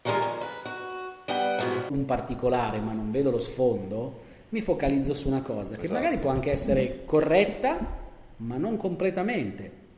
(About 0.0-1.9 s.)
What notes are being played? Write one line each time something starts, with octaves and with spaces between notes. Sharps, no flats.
D#3 F3 G3 G#3 A#4 G#5
F2
B4
F#4
G3 B3 F#5 G5
G#2 B2 E3 F3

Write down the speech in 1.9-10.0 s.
un particolare ma non vedo lo sfondo, mi focalizzo su una cosa che Esatto. magari può anche essere corretta, ma non completamente.